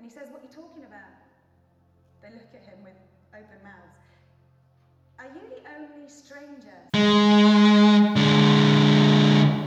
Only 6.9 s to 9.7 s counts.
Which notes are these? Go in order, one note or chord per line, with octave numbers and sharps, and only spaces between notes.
G#3
D3 G#3